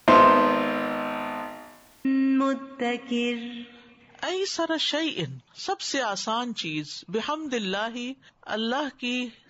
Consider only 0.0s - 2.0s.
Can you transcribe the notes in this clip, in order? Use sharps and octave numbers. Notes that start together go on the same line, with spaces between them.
G#1 B3 D#4 C5 E5 C6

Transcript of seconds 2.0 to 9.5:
مُدَّكِرٍ ای سر شعین سب سے آسان چیز، بحمد اللہ اللہ کی